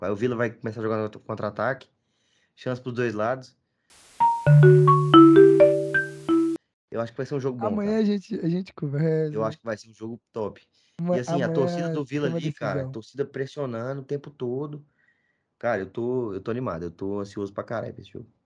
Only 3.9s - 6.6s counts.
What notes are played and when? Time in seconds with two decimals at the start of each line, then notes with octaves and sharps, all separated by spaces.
4.20 A#5
4.47 D3
4.63 F#4
4.87 C#6
5.14 E4
5.36 G4
5.60 D5
5.94 G6
6.29 E4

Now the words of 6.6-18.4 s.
Eu acho que vai ser um jogo bom. Amanhã a gente, a gente conversa. Eu acho que vai ser um jogo top. e assim, a torcida do Vila ali, cara, torcida pressionando o tempo todo. Cara, eu tô, eu tô animado, eu tô ansioso pra caralho pra esse jogo.